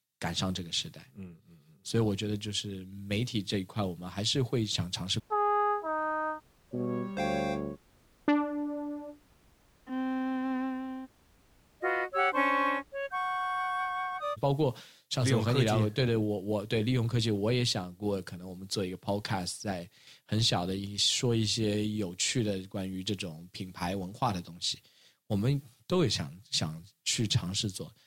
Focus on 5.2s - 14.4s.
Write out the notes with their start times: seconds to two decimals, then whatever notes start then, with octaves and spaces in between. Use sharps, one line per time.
5.32 G#4
5.84 D#4
6.73 B2 G3 C#5
7.17 D2 C5 F5 G5
8.28 D4
9.90 C4
11.82 F4 F#4 B4 D#5
12.14 G4 C#5 F#5 E6
12.34 C#4 D4 C5 C#6
12.92 C#5
13.11 F#5 C#6 G6
14.21 D5 D#6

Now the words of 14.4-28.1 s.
包括 上次我和你聊，对对，我我对利用科技，我也想过，可能我们做一个 podcast，在 很小的一说一些有趣的关于这种品牌文化的东西，我们都会想想去尝试做。